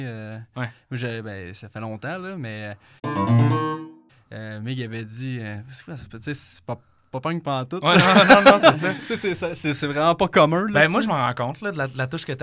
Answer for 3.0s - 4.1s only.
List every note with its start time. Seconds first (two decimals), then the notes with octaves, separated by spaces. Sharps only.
3.04 D3
3.15 G2
3.27 A#2
3.39 D3
3.50 D#3